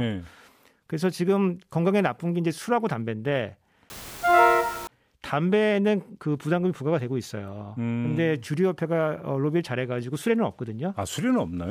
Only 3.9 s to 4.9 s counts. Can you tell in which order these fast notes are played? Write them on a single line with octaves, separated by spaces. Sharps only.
F5 F4 E5 A#4